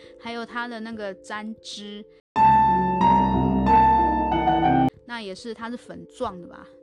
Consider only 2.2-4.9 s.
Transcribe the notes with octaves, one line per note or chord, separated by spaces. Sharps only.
C#2 A5
F#3
C2 A#5
C2
A#3 A5
D#4
E3 F#5
F#5
C3 G5